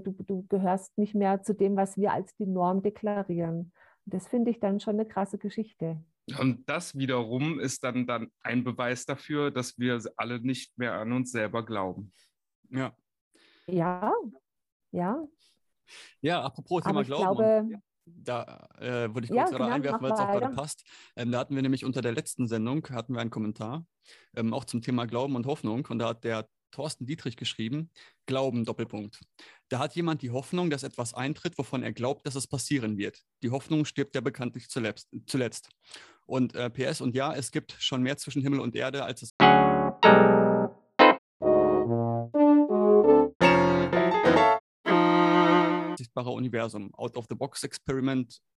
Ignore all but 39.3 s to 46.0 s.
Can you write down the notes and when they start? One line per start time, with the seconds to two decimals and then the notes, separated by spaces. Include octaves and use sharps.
39.40 D2 F#3 C#4 G#4 F#5
40.03 B1 G3 G#3 A4 A#5
40.99 C4 D#4 F4 A4 B4 C5
41.42 D2 G#2 F#4 D#5
41.85 A#2
42.34 D4
42.69 G#3 F#4 G#4
43.03 D2 C4 D4 A4
43.41 F1 F3 C#4 A#5 C#7 E7
43.93 F3 F#3 E4
44.11 G#4 A5
44.23 F#2 E3 B3 C4 D#4
44.36 A4 C#5 E5 F5 A5
44.86 F3 D#4